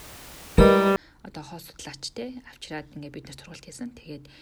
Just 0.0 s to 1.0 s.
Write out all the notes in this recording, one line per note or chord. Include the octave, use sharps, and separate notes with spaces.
G3 G#3 E4 A#4 B4 D#5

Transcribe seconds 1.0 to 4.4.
одоо хоол судлаач те авчираад ингээ бид нар сургалт хийсэн. Тэгээд